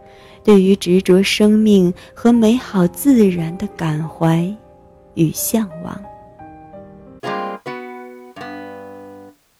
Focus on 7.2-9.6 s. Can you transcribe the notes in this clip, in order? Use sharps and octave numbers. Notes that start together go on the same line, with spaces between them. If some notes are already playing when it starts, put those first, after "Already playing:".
G3 G#3 A#3 C4 F4 G#4
B3 F#4 B4
G2 B3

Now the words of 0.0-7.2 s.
对于执着生命和美好自然的感怀与向往。